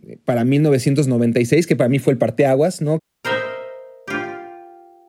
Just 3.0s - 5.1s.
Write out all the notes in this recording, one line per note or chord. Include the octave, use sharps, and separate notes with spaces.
A#4 C5 D#5 E5
F4 G4